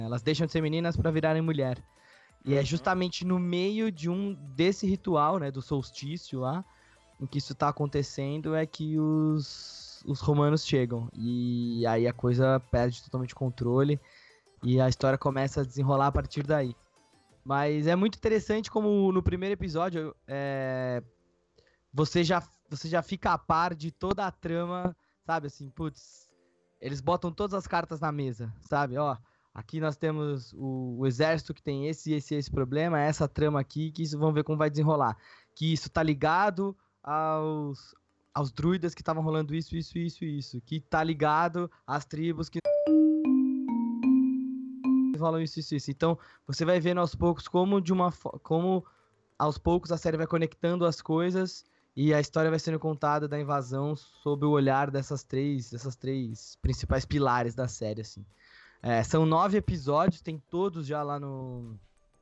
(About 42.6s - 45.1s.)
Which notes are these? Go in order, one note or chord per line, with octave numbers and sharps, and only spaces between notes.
D5
D#4
C4
A#3
C4
C4